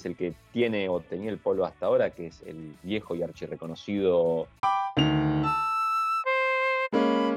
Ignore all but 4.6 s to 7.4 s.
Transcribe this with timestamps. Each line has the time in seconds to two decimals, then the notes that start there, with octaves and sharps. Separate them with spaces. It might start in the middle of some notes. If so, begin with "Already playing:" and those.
4.63 G5 B5 D6
4.97 D2 D#3 F7
5.43 A5 E6
6.25 C5
6.92 G#3 A#3 C#4 B5